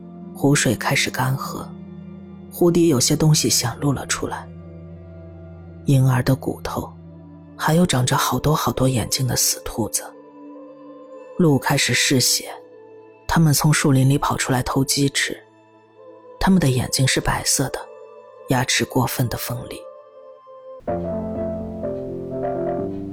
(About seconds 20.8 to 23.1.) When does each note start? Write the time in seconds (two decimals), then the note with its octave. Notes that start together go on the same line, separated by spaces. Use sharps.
20.87 F2 D5 F5
21.04 E5
21.11 A3
21.19 E5
21.35 F2 E5
21.59 A3
21.83 C3 D5
22.07 F3
22.31 C3 E5
22.43 D5 F5
22.55 F3 E5
22.66 D5 F5
22.78 G2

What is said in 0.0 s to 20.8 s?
湖水开始干涸，湖底有些东西显露了出来：婴儿的骨头，还有长着好多好多眼睛的死兔子。鹿开始嗜血，它们从树林里跑出来偷鸡吃。它们的眼睛是白色的，牙齿过分的锋利。